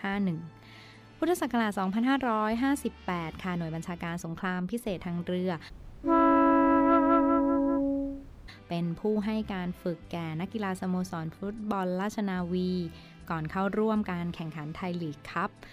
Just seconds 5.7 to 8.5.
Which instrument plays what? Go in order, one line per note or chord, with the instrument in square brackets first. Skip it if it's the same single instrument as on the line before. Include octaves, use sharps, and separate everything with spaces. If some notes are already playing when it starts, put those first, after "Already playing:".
[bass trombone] C#4 [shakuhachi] E4